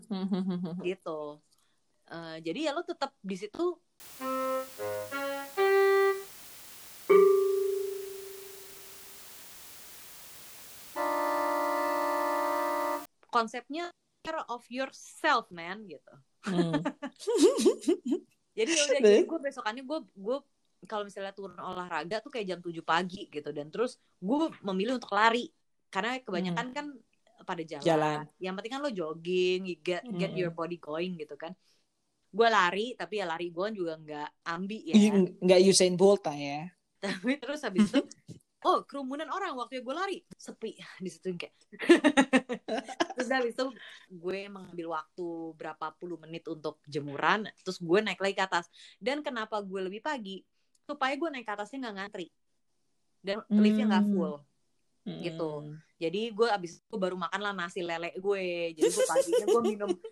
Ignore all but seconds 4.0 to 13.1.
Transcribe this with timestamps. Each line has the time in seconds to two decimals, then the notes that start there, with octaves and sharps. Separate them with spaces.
4.19 C4
4.78 G#2
5.12 C#4
5.58 G4
7.10 G4 G#4
10.96 D4 D#4 F4 A5 B5